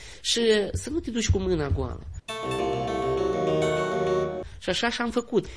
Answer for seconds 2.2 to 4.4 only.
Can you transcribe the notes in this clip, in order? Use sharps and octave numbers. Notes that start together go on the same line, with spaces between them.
A3 A5
C2
A5
A#2
C2
A3
C2
F#3
D#2
D#3
A3 F#5
F#3
D#2
F#3